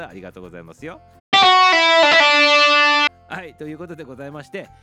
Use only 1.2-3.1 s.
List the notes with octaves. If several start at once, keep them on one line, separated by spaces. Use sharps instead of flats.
G4
F#4
E4
D4
E4
D4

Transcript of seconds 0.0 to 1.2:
ありがとうございますよ。